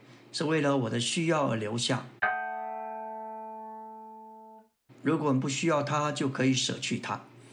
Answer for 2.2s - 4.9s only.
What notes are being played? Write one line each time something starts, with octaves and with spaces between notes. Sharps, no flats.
A3 F#5 D#6 G6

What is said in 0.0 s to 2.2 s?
是为了我的需要而留下。